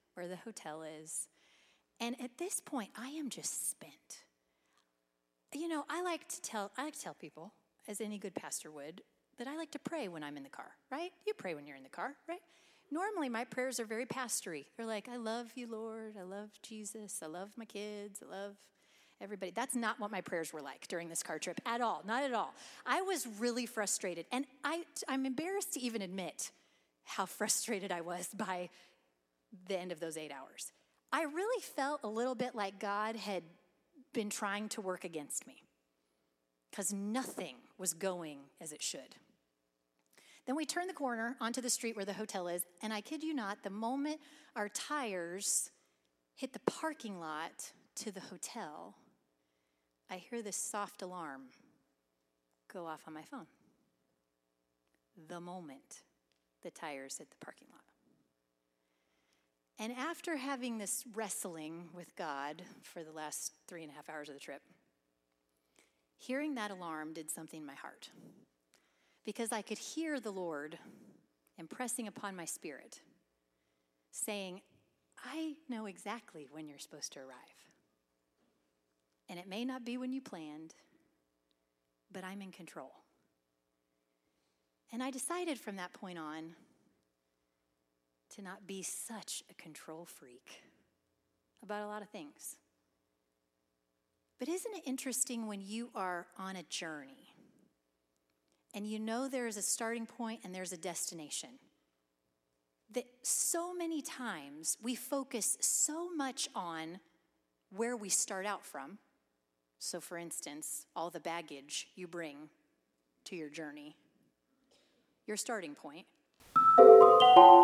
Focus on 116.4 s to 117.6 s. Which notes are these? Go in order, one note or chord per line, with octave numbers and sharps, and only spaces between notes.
E6
G4 A4 B4 C5 F5
C6 D#6
F#5 F7 G7
F4 C#5 F#5 G5 A5 C6